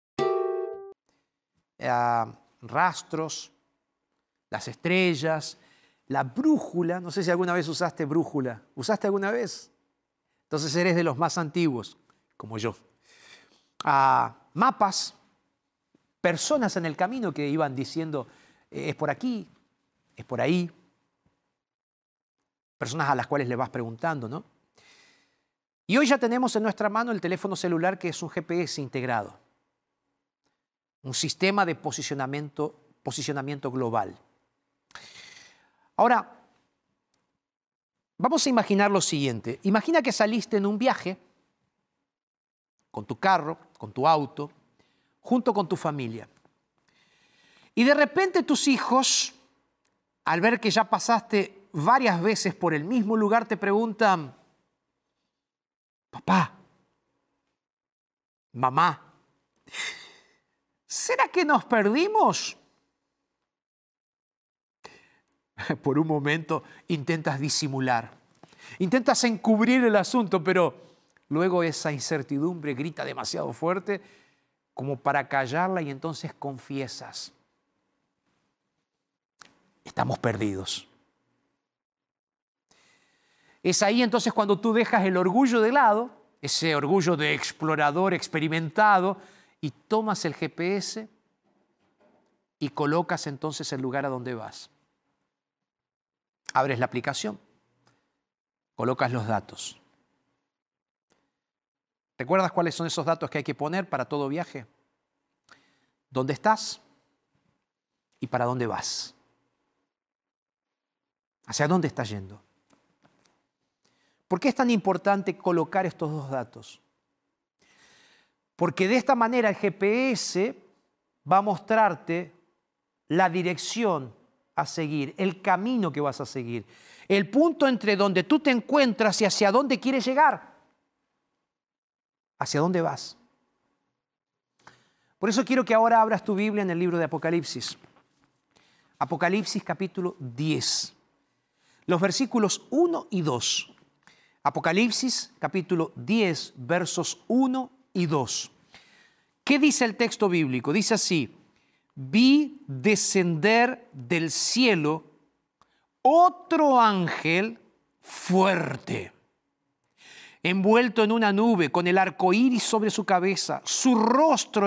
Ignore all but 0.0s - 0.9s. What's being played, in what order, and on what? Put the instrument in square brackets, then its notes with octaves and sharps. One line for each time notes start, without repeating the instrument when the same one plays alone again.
[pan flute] F#4 [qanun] G4 [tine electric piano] A4 A#4 E5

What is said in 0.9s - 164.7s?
Eh, rastros, las estrellas, la brújula. No sé si alguna vez usaste brújula. ¿Usaste alguna vez? Entonces eres de los más antiguos, como yo. Ah, mapas, personas en el camino que iban diciendo, eh, es por aquí, es por ahí. Personas a las cuales le vas preguntando, ¿no? Y hoy ya tenemos en nuestra mano el teléfono celular que es un GPS integrado, un sistema de posicionamiento, posicionamiento global. Ahora, vamos a imaginar lo siguiente. Imagina que saliste en un viaje con tu carro, con tu auto, junto con tu familia. Y de repente tus hijos, al ver que ya pasaste varias veces por el mismo lugar, te preguntan, papá, mamá, ¿será que nos perdimos? Por un momento intentas disimular, intentas encubrir el asunto, pero luego esa incertidumbre grita demasiado fuerte como para callarla y entonces confiesas. Estamos perdidos. Es ahí entonces cuando tú dejas el orgullo de lado, ese orgullo de explorador experimentado, y tomas el GPS y colocas entonces el lugar a donde vas. Abres la aplicación, colocas los datos. ¿Recuerdas cuáles son esos datos que hay que poner para todo viaje? ¿Dónde estás? ¿Y para dónde vas? ¿Hacia dónde estás yendo? ¿Por qué es tan importante colocar estos dos datos? Porque de esta manera el GPS va a mostrarte la dirección a seguir, el camino que vas a seguir, el punto entre donde tú te encuentras y hacia dónde quieres llegar. ¿Hacia dónde vas? Por eso quiero que ahora abras tu Biblia en el libro de Apocalipsis. Apocalipsis capítulo 10. Los versículos 1 y 2. Apocalipsis capítulo 10, versos 1 y 2. ¿Qué dice el texto bíblico? Dice así, vi descender del cielo otro ángel fuerte, envuelto en una nube, con el arco iris sobre su cabeza. Su rostro